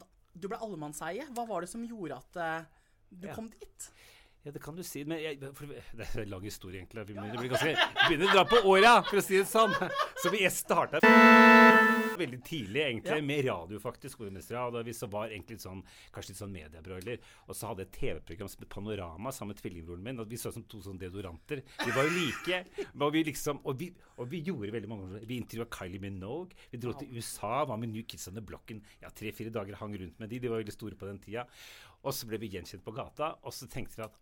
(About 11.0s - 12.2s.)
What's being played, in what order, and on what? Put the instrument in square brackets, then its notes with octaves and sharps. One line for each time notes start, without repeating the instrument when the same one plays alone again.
[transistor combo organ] A3 A#3 A4 B4 E5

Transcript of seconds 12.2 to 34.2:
veldig tidlig, egentlig, Ja. med radio, faktisk. Og vi så var egentlig sånn, kanskje litt sånn mediebroiler. Og så hadde jeg et TV-program som het Panorama sammen med tvillingbroren min. Og vi så ut som to sånne deodoranter. Vi var jo like. Og vi liksom, og vi, og vi gjorde veldig mange Vi intervjua Kylie Minogue. Vi dro til USA, var med New Kids on the Blocken. Ja, tre-fire dager hang rundt med de. De var veldig store på den tida. Og så ble vi gjenkjent på gata, og så tenkte vi at